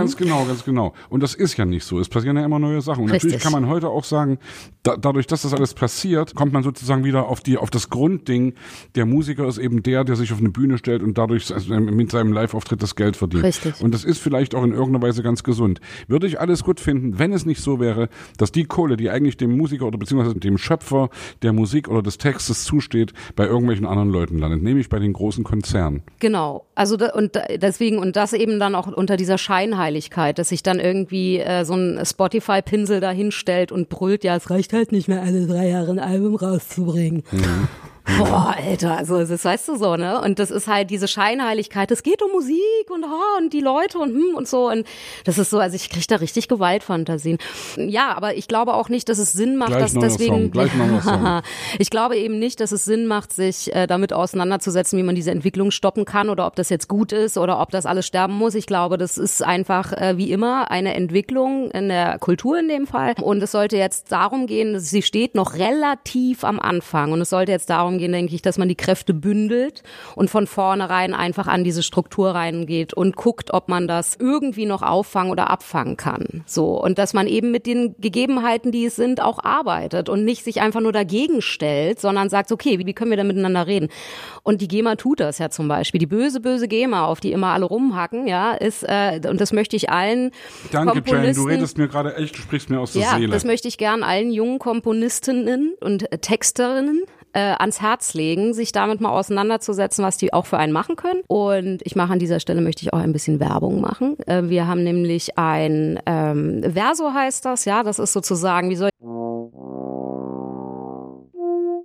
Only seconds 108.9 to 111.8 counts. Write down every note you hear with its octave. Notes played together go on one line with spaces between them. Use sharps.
A#2
C2
F4